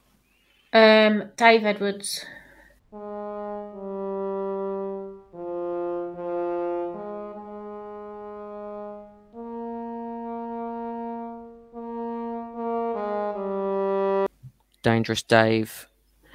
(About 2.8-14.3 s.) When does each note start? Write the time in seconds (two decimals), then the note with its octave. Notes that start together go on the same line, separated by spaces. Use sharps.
2.94 G#3
3.74 G3
5.35 F3
6.15 F3
6.94 G#3
7.34 G#3
9.35 A#3
11.75 A#3
12.55 A#3
12.95 G#3
13.35 G3